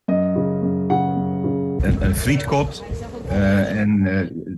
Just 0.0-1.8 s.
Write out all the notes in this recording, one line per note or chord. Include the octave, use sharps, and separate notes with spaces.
F#2 D#5
C#3
F#2
C#3 F#5
F#2
C#3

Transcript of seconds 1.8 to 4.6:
een, een frietkot. En